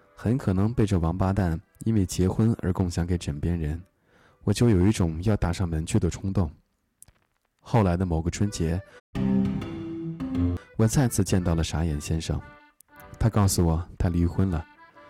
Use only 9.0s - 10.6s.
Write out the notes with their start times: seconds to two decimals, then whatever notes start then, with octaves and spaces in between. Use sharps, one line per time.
9.15 G2 C3
9.45 D#3
9.61 E3
10.20 C4
10.35 F2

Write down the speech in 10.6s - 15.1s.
我再次见到了傻眼先生，他告诉我他离婚了，